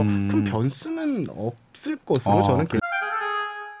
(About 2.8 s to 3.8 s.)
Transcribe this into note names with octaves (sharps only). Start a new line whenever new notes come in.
F5
G5
G#4
A4
G#4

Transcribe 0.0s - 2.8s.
음. 큰 변수는 없을 것으로 아, 저는 그래요?